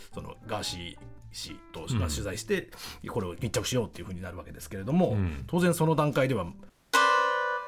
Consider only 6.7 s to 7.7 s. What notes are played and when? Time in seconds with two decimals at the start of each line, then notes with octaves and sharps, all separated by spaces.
6.93 B4 C5 D5